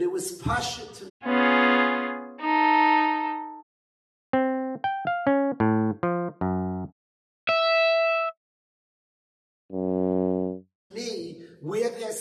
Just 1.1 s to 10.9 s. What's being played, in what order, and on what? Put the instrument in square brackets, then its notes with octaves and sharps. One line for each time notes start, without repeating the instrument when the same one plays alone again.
[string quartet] B3 C#4 F4 G#4
D#4 A4
[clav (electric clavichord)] C4
G5
F5
C#4
A2
F3
F#2
[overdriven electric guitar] E5
[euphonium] F#2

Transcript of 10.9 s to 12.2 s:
me where there's